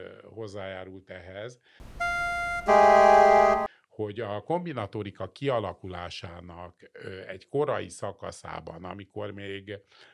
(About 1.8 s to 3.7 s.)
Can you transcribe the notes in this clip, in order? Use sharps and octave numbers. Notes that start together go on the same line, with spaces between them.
F5
G#3 A3 G4 G#4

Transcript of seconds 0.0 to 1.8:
hozzájárult ehhez,